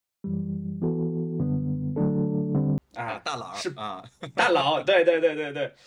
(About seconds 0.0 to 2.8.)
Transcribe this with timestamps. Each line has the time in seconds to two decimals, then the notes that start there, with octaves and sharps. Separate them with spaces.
0.24 F#2 E3 G3
0.82 E3 B3 F#4 A4
1.39 F#2 D3 G3 B3
1.96 D3 F#3 A3 D4 A4
2.54 D3 G3 C4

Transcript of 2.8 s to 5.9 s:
啊，大佬是啊，大佬，对对对对对。